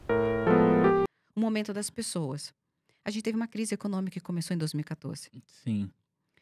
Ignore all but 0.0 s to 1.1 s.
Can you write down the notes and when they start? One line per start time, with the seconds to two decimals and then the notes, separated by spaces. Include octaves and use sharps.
0.09 A2 A#4
0.47 F3 G#3 B3 A4
0.84 G4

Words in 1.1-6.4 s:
o momento das pessoas. A gente teve uma crise econômica que começou em 2014. Sim.